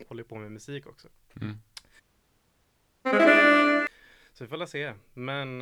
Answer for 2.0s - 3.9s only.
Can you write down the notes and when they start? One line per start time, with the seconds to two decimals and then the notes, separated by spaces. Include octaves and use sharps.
3.06 C4
3.13 G#3
3.20 E4
3.27 D4